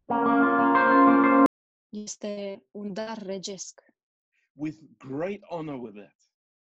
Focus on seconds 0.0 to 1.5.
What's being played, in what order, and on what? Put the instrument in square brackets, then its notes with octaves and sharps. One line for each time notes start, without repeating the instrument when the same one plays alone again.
[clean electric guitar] A#3 [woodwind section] C#4
[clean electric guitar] A#3
[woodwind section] C#4 [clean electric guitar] F4
[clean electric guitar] A#3
[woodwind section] C#4 [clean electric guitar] C5
[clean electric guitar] F4
A#3
C5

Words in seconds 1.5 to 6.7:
Este un dar regesc with great honor with it,